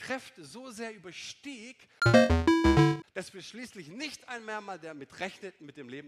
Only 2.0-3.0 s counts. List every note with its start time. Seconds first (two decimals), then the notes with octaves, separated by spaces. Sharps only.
2.02 A#2 F6
2.14 A#3 C5 D#5
2.30 E2
2.47 E4
2.65 C#2 E4
2.77 D3 E4